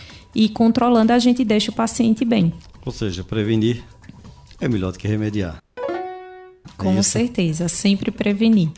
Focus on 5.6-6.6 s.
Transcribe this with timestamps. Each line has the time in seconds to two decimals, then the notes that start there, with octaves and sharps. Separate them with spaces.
5.77 B4
5.83 C#5
5.88 F4
5.94 F#4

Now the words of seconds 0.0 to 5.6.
E controlando, a gente deixa o paciente bem. Ou seja, prevenir é melhor do que remediar.